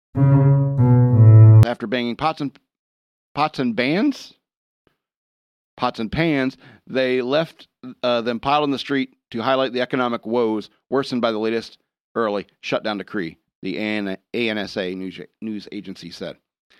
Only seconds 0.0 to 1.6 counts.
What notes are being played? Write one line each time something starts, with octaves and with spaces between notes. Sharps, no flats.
C#3
B2
A2